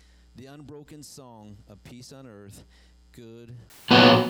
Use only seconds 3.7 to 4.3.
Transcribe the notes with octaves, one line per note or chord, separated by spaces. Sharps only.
A#2 F#3 B3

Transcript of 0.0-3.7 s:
the unbroken song of peace on earth, good